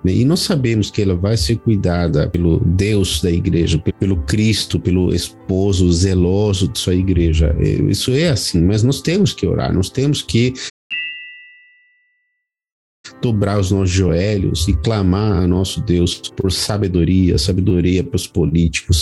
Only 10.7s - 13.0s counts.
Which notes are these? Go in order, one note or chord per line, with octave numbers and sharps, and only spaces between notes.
B6 E7 F7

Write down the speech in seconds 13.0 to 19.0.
dobrar os nossos joelhos e clamar a nosso Deus por sabedoria, sabedoria para os políticos,